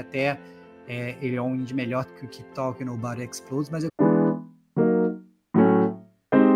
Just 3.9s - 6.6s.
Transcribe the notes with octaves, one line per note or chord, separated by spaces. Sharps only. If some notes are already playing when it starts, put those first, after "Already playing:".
E3 G#3 B3 D4
F#3 A#3 D#4
A2 F#3 A3 C#4
G#3 C4 D#4 G4 C5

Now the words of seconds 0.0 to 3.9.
até é, ele é um indie melhor que o Keep Talking ou Body Explodes, mas eu